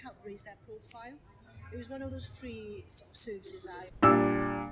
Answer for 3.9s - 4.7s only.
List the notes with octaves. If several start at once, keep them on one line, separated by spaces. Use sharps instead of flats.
A#2 G3 D4 E6